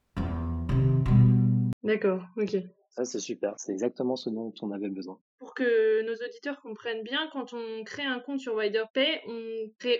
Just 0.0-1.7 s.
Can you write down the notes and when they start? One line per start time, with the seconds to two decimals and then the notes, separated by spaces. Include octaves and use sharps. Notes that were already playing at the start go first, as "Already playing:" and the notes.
0.17 E2 F3
0.69 C3 D#3
1.06 B2 G3